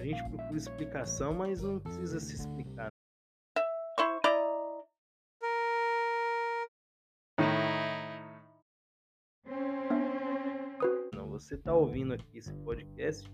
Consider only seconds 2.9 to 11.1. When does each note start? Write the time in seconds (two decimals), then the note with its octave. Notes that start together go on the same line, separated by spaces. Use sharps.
3.56 E5
3.98 E4 C5 C#6
4.24 E4 D5 D#5 A#5
5.42 A#4
7.38 A2 D#3 D#4 E4
9.47 C4 C#4
9.90 B3 D4 E5
10.80 F#4 B4 D#6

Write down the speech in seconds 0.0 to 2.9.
gente procura explicação, mas não precisa se explicar,